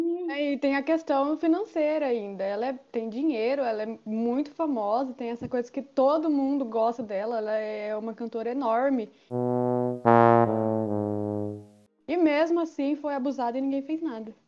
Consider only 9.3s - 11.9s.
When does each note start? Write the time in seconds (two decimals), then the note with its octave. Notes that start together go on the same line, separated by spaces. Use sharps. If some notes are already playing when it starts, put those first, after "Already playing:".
Already playing: B2
10.05 A#2
10.46 A2
10.87 G#2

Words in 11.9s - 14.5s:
E mesmo assim foi abusada e ninguém fez nada.